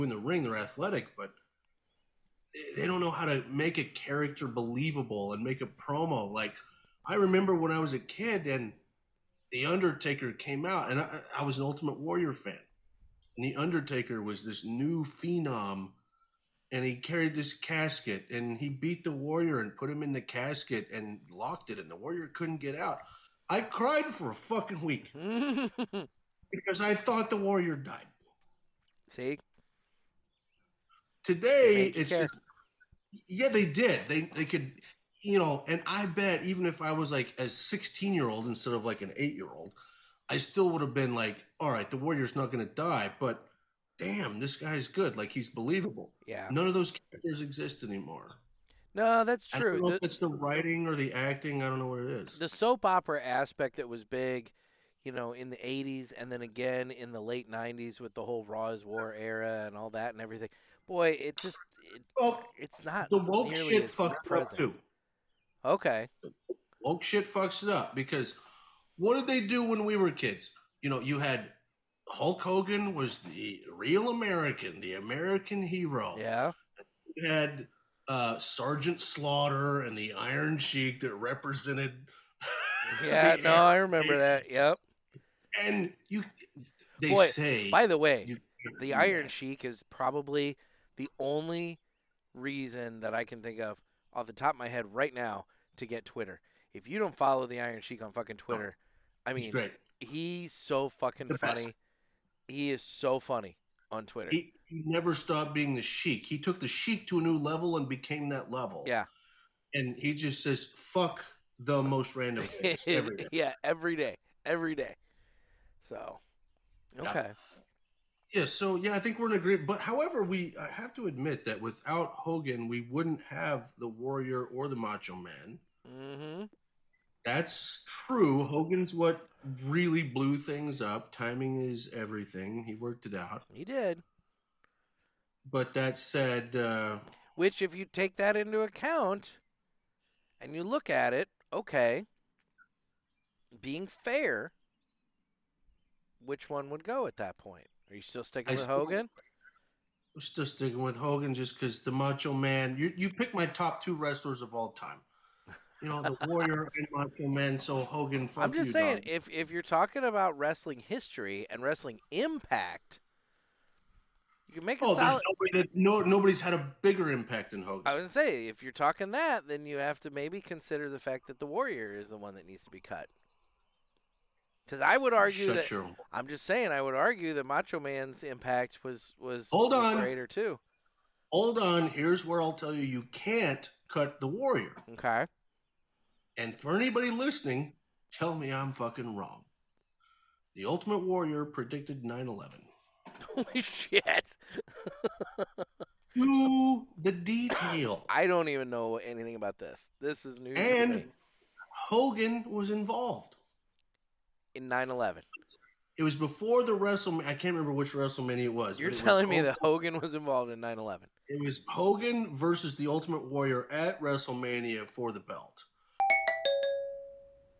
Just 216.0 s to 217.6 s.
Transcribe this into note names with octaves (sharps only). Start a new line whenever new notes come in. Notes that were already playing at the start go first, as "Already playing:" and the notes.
Already playing: G5
E5 C#7
E5
C#5
C#5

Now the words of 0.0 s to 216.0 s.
in the ring, they're athletic, but they- don't know how to make a character believable and make a promo. Like, I remember when I was a kid and The Undertaker came out, and I, I was an Ultimate Warrior fan. And The Undertaker was this new phenom, and he carried this casket, and he beat the Warrior and put him in the casket and locked it, and the Warrior couldn't get out. I cried for a fucking week because I thought the Warrior died. See, Today, it's just- yeah, they did. They they could, you know, and I bet even if I was like a 16 year old instead of like an eight year old, I still would have been like, all right, the Warrior's not going to die, but damn, this guy's good. Like he's believable. Yeah. None of those characters exist anymore. No, that's I don't true. know The, if it's the writing or the acting. I don't know what it is. the soap opera aspect that was big, you know, in the 80s and then again in the late 90s with the whole Raw is War era and all that and everything. Boy, it just it, well, it's not the woke shit fucks it up present. too. Okay. Woke shit fucks it up because what did they do when we were kids? You know, you had Hulk Hogan was the real American, the American hero. Yeah. You had uh, Sergeant Slaughter and the Iron Sheik that represented. Yeah, the no, I remember that. Yep. And you, they Boy, say. by the way, you the Iron that. Sheik is probably the only reason that I can think of off the top of my head right now to get Twitter. If you don't follow the Iron Sheik on fucking Twitter, oh, I He's mean, great. he's so fucking The best. funny. He is so funny on Twitter. He, he never stopped being the Sheik. He took the Sheik to a new level and became that level. yeah. And he just says, fuck the most random things every day. yeah, every day. Every day. So, okay. Yeah, so yeah, I think we're in agreement. But however, we I have to admit that without Hogan, we wouldn't have the Warrior or the Macho Man. Mm-hmm. That's true. Hogan's what really blew things up. Timing is everything. He worked it out. He did. But that said, uh, Which, if you take that into account and you look at it, okay, being fair, which one would go at that point? Are you still sticking I with Hogan? I'm still sticking with Hogan just because the Macho Man. You you pick my top two wrestlers of all time. You know the Warrior and Macho Man. So Hogan. Fuck I'm just you, saying, dog. if if you're talking about wrestling history and wrestling impact, you can make a Oh, there's solid. nobody that no nobody's had a bigger impact than Hogan. I was gonna say, if you're talking that, then you have to maybe consider the fact that the Warrior is the one that needs to be cut. Because I would argue Shut that your- I'm just saying I would argue that Macho Man's impact was was, Hold was on. greater too. Hold on. Here's where I'll tell you you can't cut the Warrior. Okay. And for anybody listening, tell me I'm fucking wrong. The Ultimate Warrior predicted 9/11 Holy shit! to the detail. I don't even know anything about this. This is news to me. And Hogan was involved. In 9/11, It was before the WrestleMania. I can't remember which WrestleMania it was. you're it was telling me Hogan- that Hogan was involved in 9/11. It was Hogan versus the Ultimate Warrior at WrestleMania for the belt,